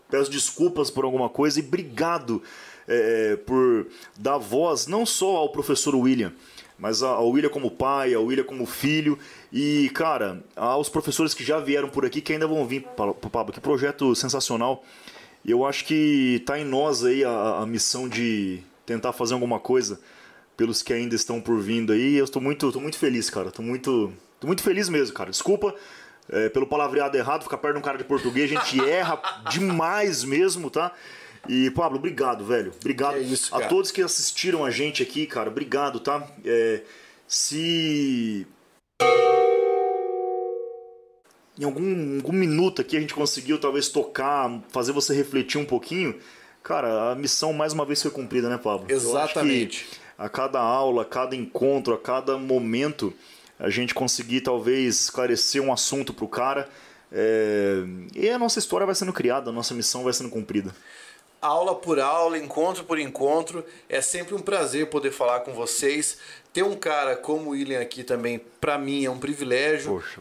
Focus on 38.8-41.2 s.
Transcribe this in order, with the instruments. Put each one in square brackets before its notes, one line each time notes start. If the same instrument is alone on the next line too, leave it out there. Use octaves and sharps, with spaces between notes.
[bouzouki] F#4 G4 [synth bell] A#4 B4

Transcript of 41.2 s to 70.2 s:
em algum, algum minuto aqui a gente conseguiu talvez tocar, fazer você refletir um pouquinho, cara, a missão mais uma vez foi cumprida, né, Pablo? Exatamente. a cada aula, a cada encontro, a cada momento, a gente conseguir talvez esclarecer um assunto pro cara. É... E a nossa história vai sendo criada, a nossa missão vai sendo cumprida aula por aula, encontro por encontro. É sempre um prazer poder falar com vocês. Ter um cara como o William aqui também, para mim, é um privilégio, Poxa.